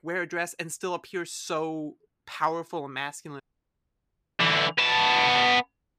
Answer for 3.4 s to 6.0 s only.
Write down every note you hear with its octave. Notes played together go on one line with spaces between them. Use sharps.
D3 E3
B3 A5